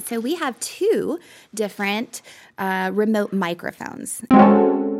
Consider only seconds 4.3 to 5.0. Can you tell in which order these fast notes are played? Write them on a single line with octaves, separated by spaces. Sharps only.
C4 G#3 F#4 C#4 A4